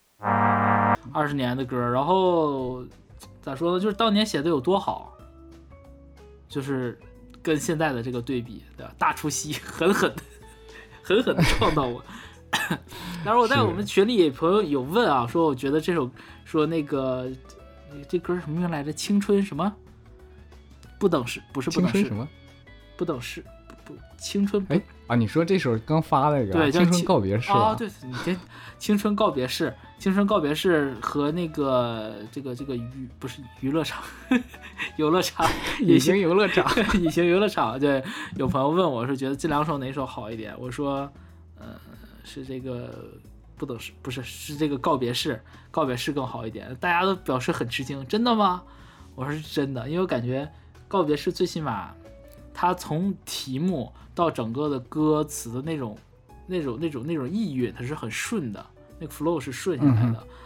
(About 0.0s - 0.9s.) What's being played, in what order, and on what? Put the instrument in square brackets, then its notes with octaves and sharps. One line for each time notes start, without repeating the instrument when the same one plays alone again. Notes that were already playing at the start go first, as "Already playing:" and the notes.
[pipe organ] G#2 G3 A#3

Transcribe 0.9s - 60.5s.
二十年的歌，然后咋说呢？就是当年写的有多好，就是跟现在的这个对比，对吧？大出息，狠狠的，狠狠的撞到我。当时我在我们群里朋友有问啊，说我觉得这首说那个这歌什么名来着？青春什么？不等式不是不等式，什么？不等式不不青春不哎啊，你说这首刚发那个对叫青青春告别式啊，吧？对，你这青春告别式，青春告别式和那个这个这个娱不是娱乐场，游乐场，隐形游乐场。隐形游乐场。对，有朋友问我说，觉得这两首哪首好一点？我说，呃，是这个不等式，不是是这个告别式，告别式更好一点。大家都表示很吃惊，真的吗？我说是真的，因为我感觉告别式最起码，它从题目到整个的歌词的那种、那种、那种、那种意蕴，它是很顺的，那个 flow 是顺下来的、